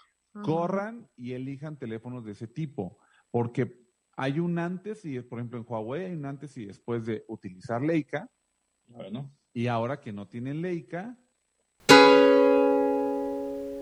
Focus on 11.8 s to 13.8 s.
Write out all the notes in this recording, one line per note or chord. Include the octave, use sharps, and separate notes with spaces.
C#4 G#4 B4